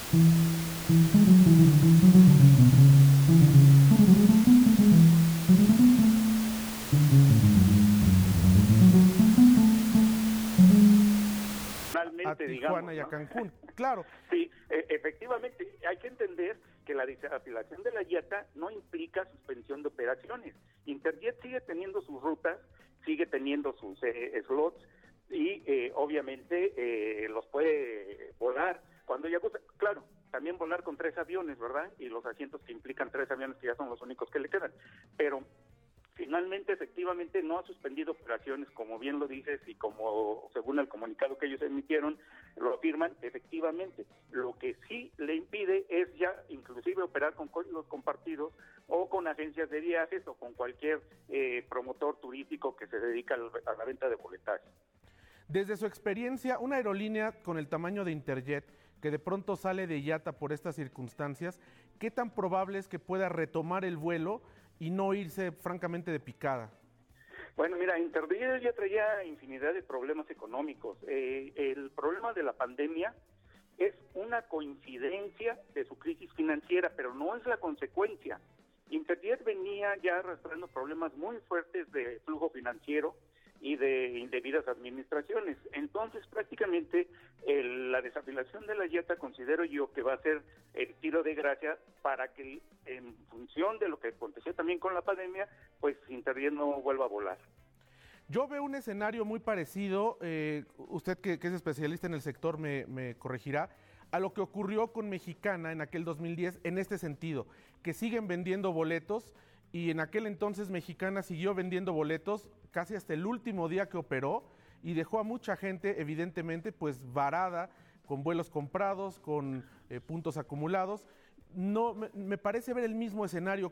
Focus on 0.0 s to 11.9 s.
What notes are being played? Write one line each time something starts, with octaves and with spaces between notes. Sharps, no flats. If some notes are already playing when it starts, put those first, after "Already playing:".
E3
E3
G#3
F#3
E3
E3
D3
E3
F#3
F#3
D3
C#3
B2
D3
C#3
E3
D3
C#3
A3
G#3
F#3
G#3
A3
B3
A3
G#3
E3
F#3
G#3
A3
B3
A3
D3
C#3
A2
G#2
F#2
G#2
E2
F#2
F#2
E2
F#2
G#2
A2
F#3
F#3
A3
B3
A3
A3
F#3
G#3